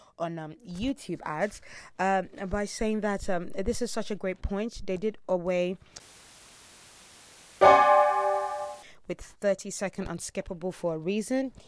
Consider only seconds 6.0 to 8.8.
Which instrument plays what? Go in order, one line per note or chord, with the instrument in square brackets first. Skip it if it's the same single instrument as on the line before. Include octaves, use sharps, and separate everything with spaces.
[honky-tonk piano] G4 D5 F#5 G#5 C6